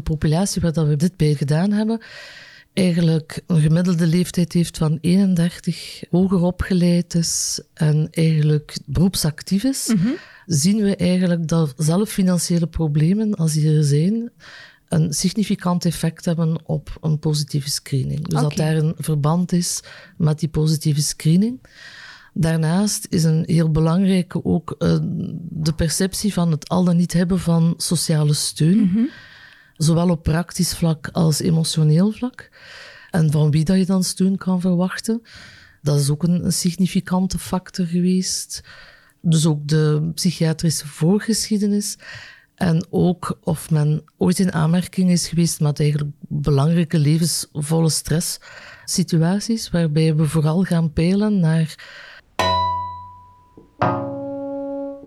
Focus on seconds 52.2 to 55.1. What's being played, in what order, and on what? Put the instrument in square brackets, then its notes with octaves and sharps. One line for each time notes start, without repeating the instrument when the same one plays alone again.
[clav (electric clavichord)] F#2 F#4 [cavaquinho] B5
[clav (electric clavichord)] G#2 B2 F3 [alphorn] C#4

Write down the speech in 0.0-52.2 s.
populatie waar dat we dit bij gedaan hebben, eigenlijk een gemiddelde leeftijd heeft van 31, hoger opgeleid is en eigenlijk beroepsactief is, mm -hmm. zien we eigenlijk dat zelf financiële problemen, als die er zijn, een significant effect hebben op een positieve screening. Dus dat daar een verband is met die positieve screening. Daarnaast is een heel belangrijke ook eh, de perceptie van het al dan niet hebben van sociale steun. Zowel op praktisch vlak als emotioneel vlak. En van wie dat je dan steun kan verwachten. Dat is ook een, een significante factor geweest. Dus ook de psychiatrische voorgeschiedenis. En ook of men ooit in aanmerking is geweest met eigenlijk belangrijke levensvolle stresssituaties, waarbij we vooral gaan peilen naar